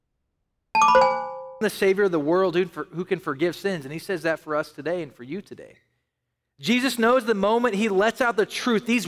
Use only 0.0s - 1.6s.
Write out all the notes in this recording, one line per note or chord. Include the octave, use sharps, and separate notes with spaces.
A5
D6
B5
C5
G#5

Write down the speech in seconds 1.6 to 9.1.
the Savior of the world who, who can forgive sins. And he says that for us today and for you today. Jesus knows the moment he lets out the truth, these